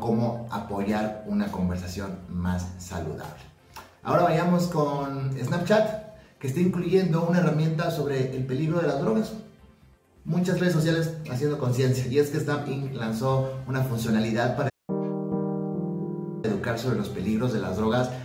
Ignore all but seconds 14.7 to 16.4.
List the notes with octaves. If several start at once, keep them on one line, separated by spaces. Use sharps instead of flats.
D#3 G3
D#3 G3
F3
F3 G#3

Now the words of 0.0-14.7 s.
cómo apoyar una conversación más saludable. Ahora vayamos con Snapchat, que está incluyendo una herramienta sobre el peligro de las drogas. Muchas redes sociales haciendo conciencia, y es que Snap Inc. lanzó una funcionalidad para